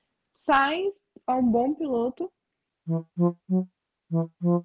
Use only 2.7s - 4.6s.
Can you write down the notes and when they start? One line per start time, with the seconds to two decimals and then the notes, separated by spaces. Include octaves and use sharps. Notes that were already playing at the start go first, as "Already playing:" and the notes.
2.87 E3
3.17 F3
3.49 F#3
4.11 E3
4.41 F3